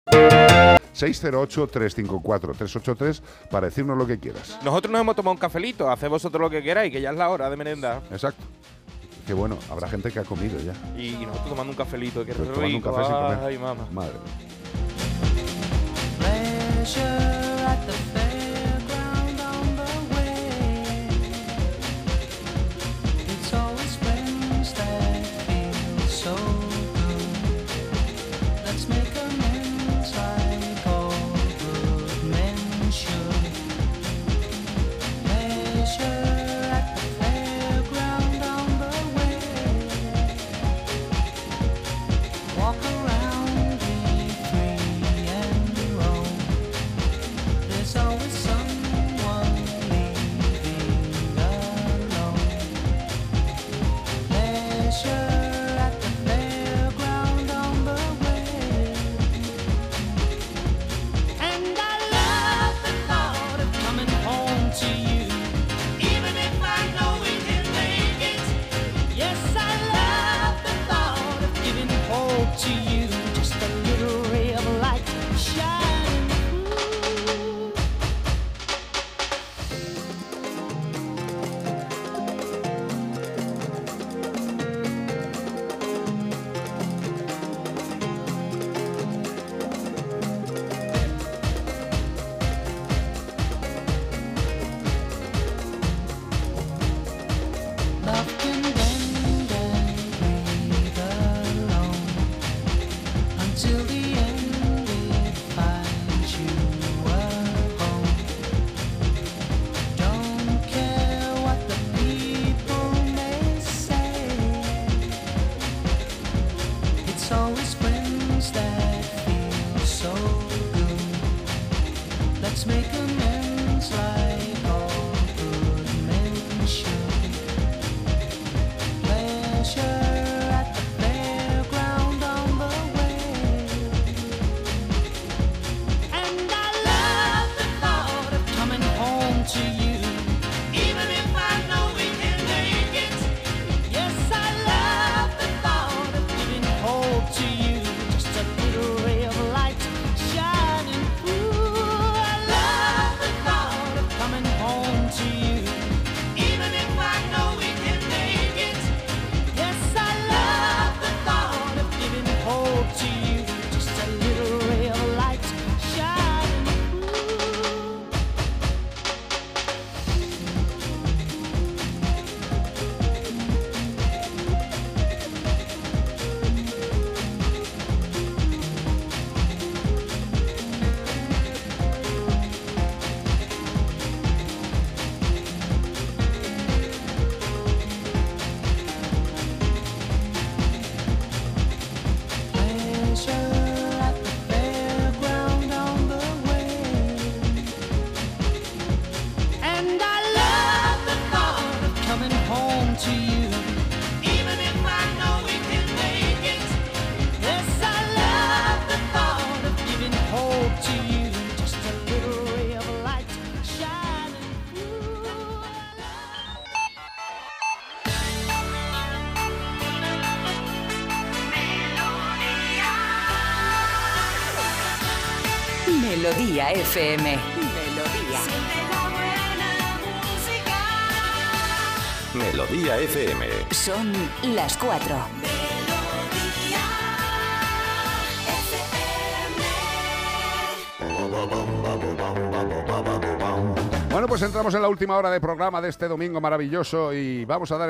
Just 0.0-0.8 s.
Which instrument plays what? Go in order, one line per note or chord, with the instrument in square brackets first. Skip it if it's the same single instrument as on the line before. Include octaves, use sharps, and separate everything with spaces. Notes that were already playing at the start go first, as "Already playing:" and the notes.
[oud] D#2 D#3 [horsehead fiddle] F5
[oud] D#2 D#3
F2 F3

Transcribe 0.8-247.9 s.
608-354-383 para decirnos lo que quieras. Nosotros nos hemos tomado un cafelito, haced vosotros lo que queráis, que ya es la hora de merenda. Exacto. Que bueno, habrá gente que ha comido ya. Y nosotros tomando un cafelito, que Pero tomando un rico. café sin comer. Ay, mamá. Madre mía. Pleasure at the Entramos en la última hora de programa de este domingo maravilloso y vamos a dar